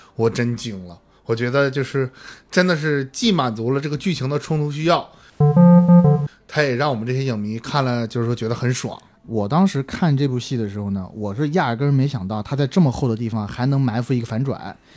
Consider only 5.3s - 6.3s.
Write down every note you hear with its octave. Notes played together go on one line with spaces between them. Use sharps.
D3
F3
F3
D3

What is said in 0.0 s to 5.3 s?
我真惊了。我觉得就是真的是既满足了这个剧情的冲突需要，